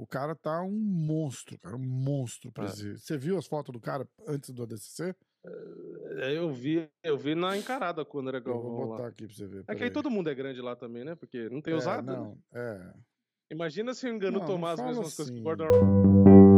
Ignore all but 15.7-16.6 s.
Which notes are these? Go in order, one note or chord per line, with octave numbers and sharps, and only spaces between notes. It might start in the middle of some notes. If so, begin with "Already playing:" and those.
Already playing: G2 B4
G2
G2
G2 G4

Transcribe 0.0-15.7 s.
o cara tá um monstro, cara. Um monstro. pra É. Você viu as fotos do cara antes do ADCC? É, Eu vi, eu vi na encarada com o André Eu vou Galvão botar lá. aqui pra você ver. É que aí todo mundo é grande lá também, né? Porque não tem É, usado. né? Não, é. Imagina se o Engano Não, não tomar as fala mesmas coisas que assim, o Gordon